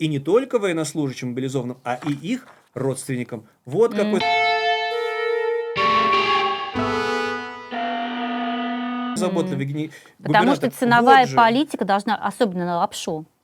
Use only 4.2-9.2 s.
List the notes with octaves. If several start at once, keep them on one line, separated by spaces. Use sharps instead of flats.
A4 F5
A#4
G3 A3 C#6
G4 G#4
G#1 B2 B3 G#4 A4 E5
B3 F5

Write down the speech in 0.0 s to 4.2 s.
И не только военнослужащим мобилизованным, а и их родственникам. Вот какой Мгм.